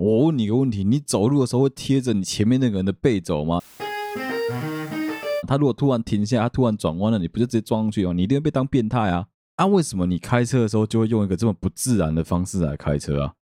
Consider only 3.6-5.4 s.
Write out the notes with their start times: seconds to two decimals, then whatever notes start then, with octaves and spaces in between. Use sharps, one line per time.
3.80 G#4
4.16 C4
4.30 A#4
4.49 B2
4.61 D#3
4.91 D#4
5.08 A4
5.23 D5